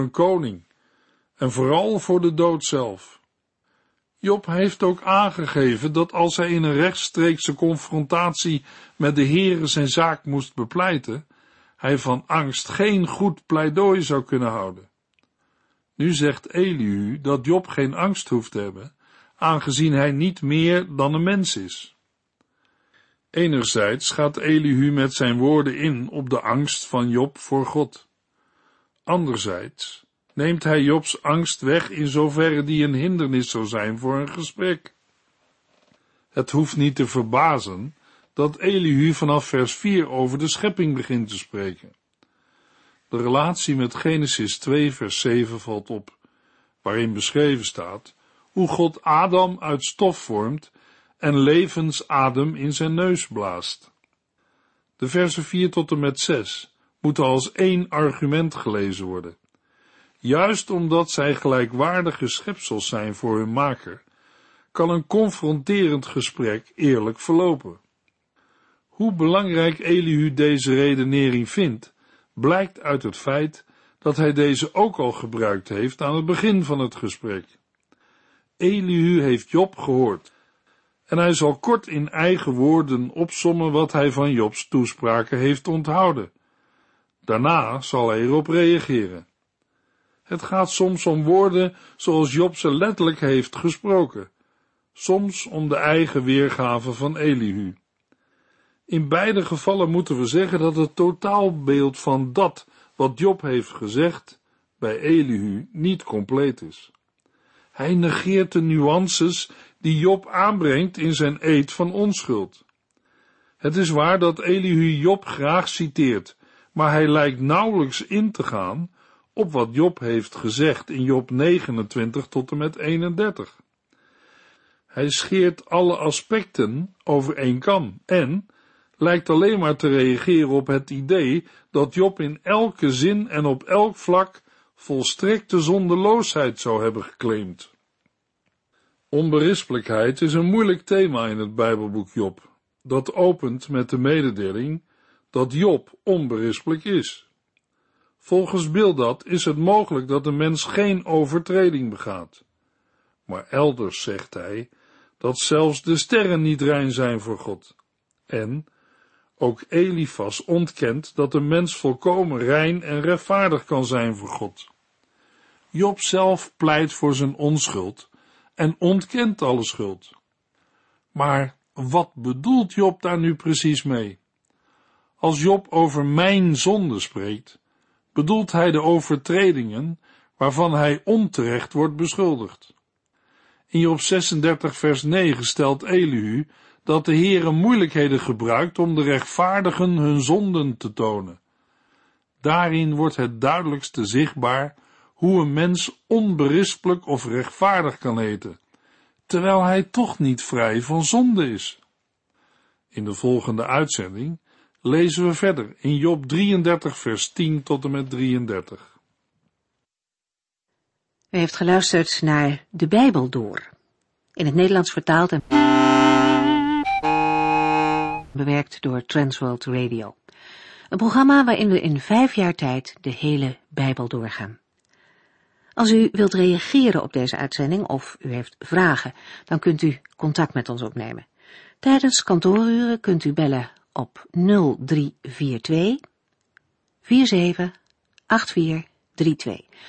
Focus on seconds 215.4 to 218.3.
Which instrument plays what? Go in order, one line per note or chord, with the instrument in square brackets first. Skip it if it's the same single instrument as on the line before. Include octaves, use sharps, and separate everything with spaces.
[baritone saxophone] C3 [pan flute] D4
[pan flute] G5
[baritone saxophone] D#3 [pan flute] G#5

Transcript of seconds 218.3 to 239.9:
bewerkt door Transworld Radio. Een programma waarin we in vijf jaar tijd de hele Bijbel doorgaan. Als u wilt reageren op deze uitzending of u heeft vragen, dan kunt u contact met ons opnemen. Tijdens kantooruren kunt u bellen op 0342 47 8432